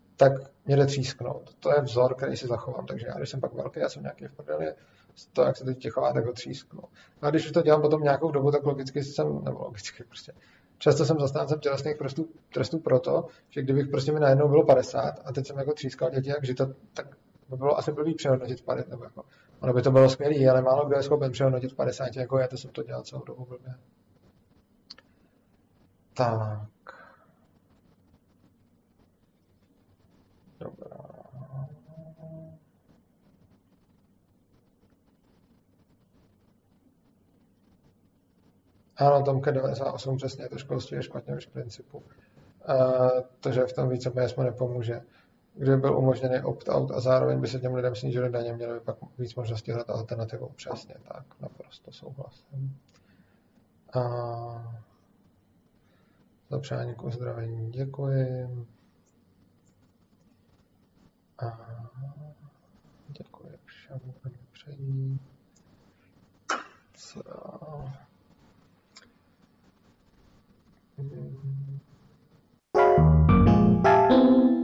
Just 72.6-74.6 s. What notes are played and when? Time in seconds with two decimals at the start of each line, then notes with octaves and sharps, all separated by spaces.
72.75 F#4 G#4 C#5 D#5 F5 B5
72.97 D#2
73.29 G1 F#2 A#3 D6
73.46 A#2 F3 G#3 F4 G#4
73.84 G4 E5 F5 G#5 A5
74.10 B3 C4 E4